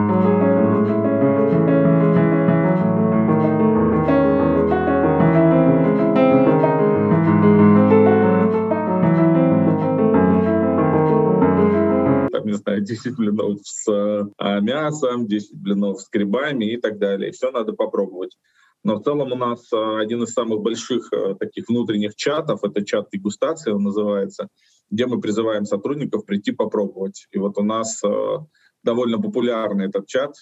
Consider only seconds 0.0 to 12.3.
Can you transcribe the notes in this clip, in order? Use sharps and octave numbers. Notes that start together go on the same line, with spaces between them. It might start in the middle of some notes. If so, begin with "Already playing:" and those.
Already playing: G#2
F#3
G#4
C#4
A2
G#3
E4
C#4
C#3
A3
E3
C#4
E3
G#3
E3
C#4
E3
F#3
A2
A3
A2
D#3
D#4
A3
E2
D#3
C#4
G#3
E2
G#3
F#4
C#4
D#3
E3
E4
C4
C#3
G#3
E4
C4
C#3
D#3
D#4
G#3
G#2
E3
G#2
G#3
G#2
C4
A4
F#4
F#3
A3
A4
D#4
F#3
E3
E4
C4
G#2
D#3
C4
A3
F#2
A3
E4
C4
D#3
D#3
A3
F#3
F#2
G#3
E4
C4
C#3